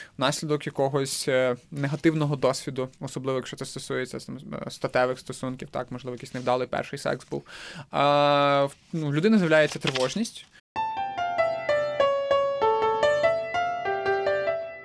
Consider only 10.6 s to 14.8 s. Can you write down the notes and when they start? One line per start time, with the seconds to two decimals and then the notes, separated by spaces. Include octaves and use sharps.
10.76 A5
10.97 G5
11.18 F5
11.38 E5
11.69 D5
12.00 C#5
12.31 C#5
12.62 A4
12.82 A4
13.03 D5
13.23 E5
13.54 F5
13.85 G4
14.06 G4
14.26 D5
14.47 E5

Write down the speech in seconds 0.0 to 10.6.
внаслідок якогось негативного досвіду, особливо якщо це стосується там, статевих стосунків, так, можливо, якийсь невдалий перший секс був. в- ну, в людини з'являється тривожність.